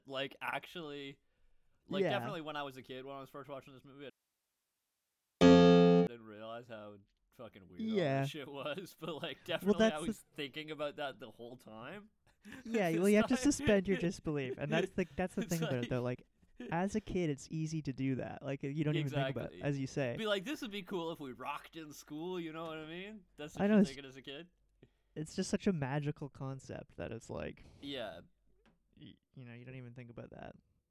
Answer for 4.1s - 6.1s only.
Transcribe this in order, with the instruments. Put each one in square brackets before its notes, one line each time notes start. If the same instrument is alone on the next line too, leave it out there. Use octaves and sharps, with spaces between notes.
[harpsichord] F2